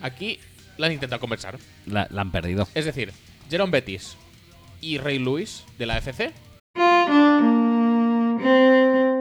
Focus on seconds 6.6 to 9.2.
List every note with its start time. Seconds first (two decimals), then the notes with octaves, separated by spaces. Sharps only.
6.78 F4
7.11 D4
7.43 A#3
8.40 C4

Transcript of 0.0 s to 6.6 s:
aquí la han intentado conversar. La, la han perdido. Es decir, Jerome Bettis y Ray Lewis de la FC